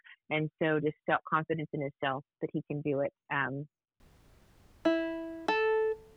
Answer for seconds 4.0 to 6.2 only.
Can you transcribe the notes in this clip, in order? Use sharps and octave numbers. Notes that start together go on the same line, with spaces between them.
E4
A4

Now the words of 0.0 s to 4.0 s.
and so just self confidence in himself that he can do it um,